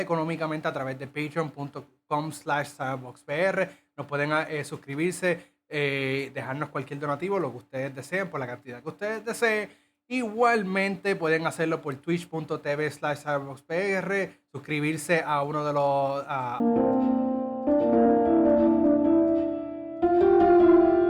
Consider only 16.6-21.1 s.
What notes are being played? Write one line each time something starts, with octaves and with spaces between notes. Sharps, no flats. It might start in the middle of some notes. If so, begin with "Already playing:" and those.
Already playing: A#3 D4
C4
D4
A#3
A#3
D4
E4
D4
E4
D4
D4
E4
F4
G4
F4
E4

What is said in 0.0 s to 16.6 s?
económicamente a través de patreon.com slash Nos pueden eh, suscribirse, eh, dejarnos cualquier donativo, lo que ustedes deseen, por la cantidad que ustedes deseen. Igualmente pueden hacerlo por twitch.tv slash suscribirse a uno de los